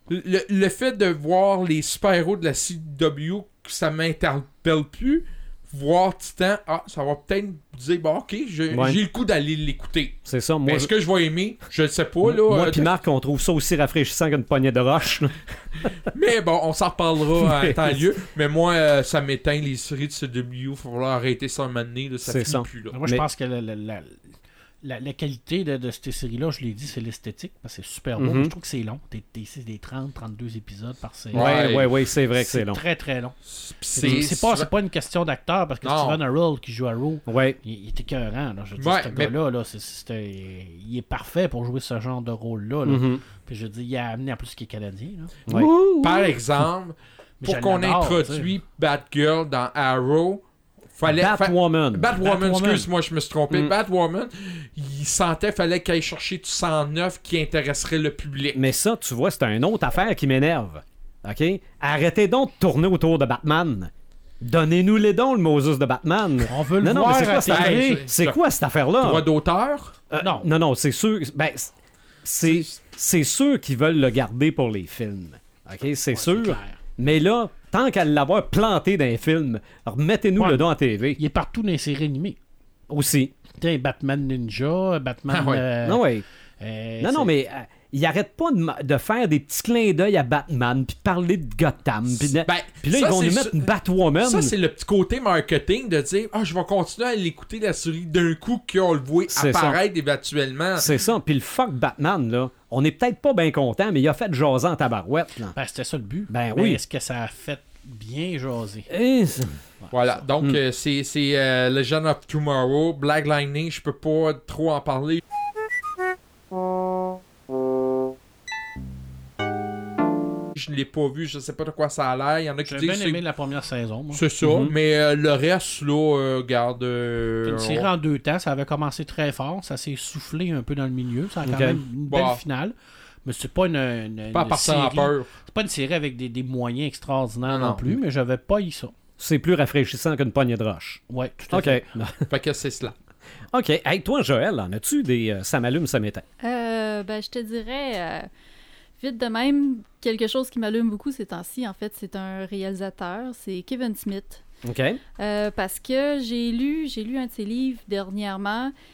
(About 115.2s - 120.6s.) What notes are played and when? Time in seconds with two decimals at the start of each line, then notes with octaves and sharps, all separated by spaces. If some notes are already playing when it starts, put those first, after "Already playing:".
115.31 G#5
115.55 A4
115.70 B6
115.83 D#6
115.97 F#4
116.52 F#3
117.50 C3
118.48 A5 B6
118.76 C2
119.39 G#2 G#3 G4 F#5
119.98 E3 F#3 A3 D4 F4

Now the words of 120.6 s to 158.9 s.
je l'ai pas vu, je sais pas de quoi ça a l'air. Il y en a qui J'ai bien aimé c'est- la première saison. moi. c'est ça, Mhm. mais euh, le reste là, euh, garde. euh, C'est une série en deux temps. Ça avait commencé très fort. Ça s'est soufflé un peu dans le milieu. Ça a quand même une belle Bah. finale. Mais c'est pas une, une- pas une série. peur. C'est pas une série avec des, des moyens extraordinaires Non, plus, mais j'avais pas eu ça. c'est plus rafraîchissant qu'une poignée de roche. Ouais, tout à OK. fait. Fait que c'est cela. OK. Hey, toi, Joël, en as-tu des euh, ça m'allume, ça m'éteint? Euh, ben, je te dirais, euh, vite de même, quelque chose qui m'allume beaucoup ces temps-ci, en fait, c'est un réalisateur, c'est Kevin Smith. OK. Parce que j'ai lu, j'ai lu un de ses livres dernièrement,